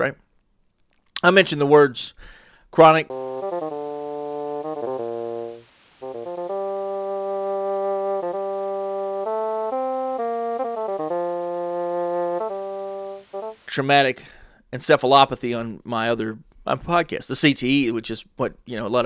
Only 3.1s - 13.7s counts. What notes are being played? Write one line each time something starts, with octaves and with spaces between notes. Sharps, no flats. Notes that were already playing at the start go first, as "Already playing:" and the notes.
Already playing: C3
G3
F3
D#3
D3
D#3
D3
A#2
C3
A#2
C3
A#2
F3
F3
G3
F3
G3
A3
C4
A#3
C4
A#3
A3
G3
D#3
F3
A3
G3
G3
A3